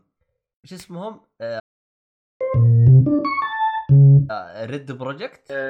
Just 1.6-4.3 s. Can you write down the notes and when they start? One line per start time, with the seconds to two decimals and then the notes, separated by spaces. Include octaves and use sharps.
2.41 C5
2.54 A#2
2.87 C3
3.06 D4
3.25 C#6
3.42 A5
3.89 C#3